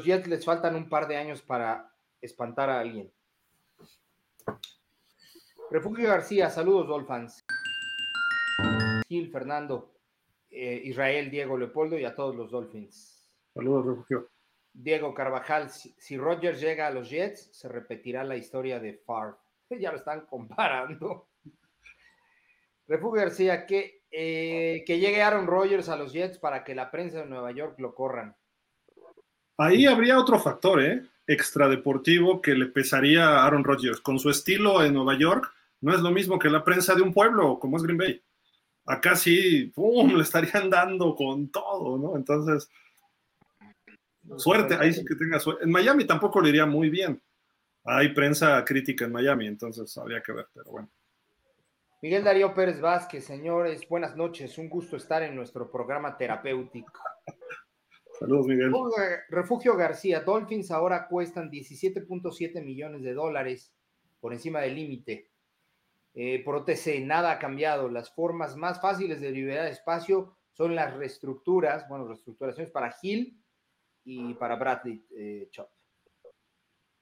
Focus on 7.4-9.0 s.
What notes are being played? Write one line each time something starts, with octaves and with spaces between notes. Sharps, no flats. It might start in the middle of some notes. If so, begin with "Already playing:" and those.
G6
F7
F7
F7
F6
A#6
F7
G2
A2 E6
A6